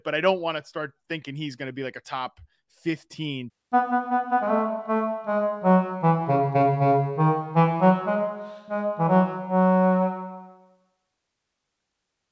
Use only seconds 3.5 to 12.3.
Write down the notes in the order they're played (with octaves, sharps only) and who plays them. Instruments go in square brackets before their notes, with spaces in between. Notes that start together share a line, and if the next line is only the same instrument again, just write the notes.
[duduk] B3
B3
B3
B3
G#3
A3
A3
G#3
F#3
E3
C#3
C#3
C#3
D#3
E3
F#3
G#3
G#3
E3
F#3
F#3